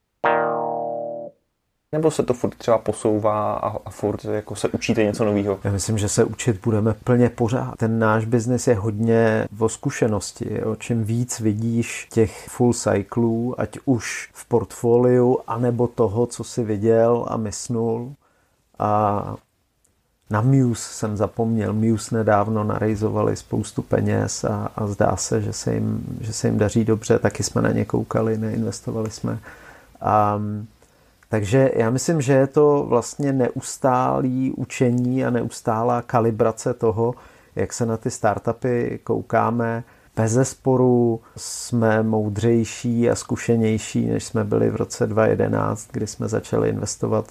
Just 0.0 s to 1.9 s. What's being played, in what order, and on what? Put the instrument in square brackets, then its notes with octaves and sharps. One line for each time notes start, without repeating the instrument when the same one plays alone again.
[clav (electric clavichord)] A#2 D#3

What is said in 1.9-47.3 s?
nebo se to furt třeba posouvá a, a furt jako se učíte něco nového? Já myslím, že se učit budeme plně pořád. Ten náš biznis je hodně o zkušenosti. O čím víc vidíš těch full cyclů, ať už v portfoliu, anebo toho, co si viděl a mysnul, a na Muse jsem zapomněl. Muse nedávno narejzovali spoustu peněz a, a zdá se, že se, jim, že se jim daří dobře. Taky jsme na ně koukali, neinvestovali jsme. A, takže já myslím, že je to vlastně neustálý učení a neustálá kalibrace toho, jak se na ty startupy koukáme. Bez zesporu jsme moudřejší a zkušenější, než jsme byli v roce 2011, kdy jsme začali investovat